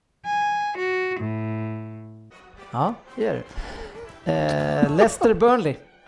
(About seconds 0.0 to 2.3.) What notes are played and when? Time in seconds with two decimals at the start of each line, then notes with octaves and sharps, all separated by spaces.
0.24 G#5
0.78 F#4
1.19 A2